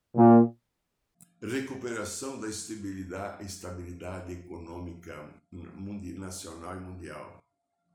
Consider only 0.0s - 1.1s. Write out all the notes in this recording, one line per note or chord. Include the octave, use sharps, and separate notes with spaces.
A#2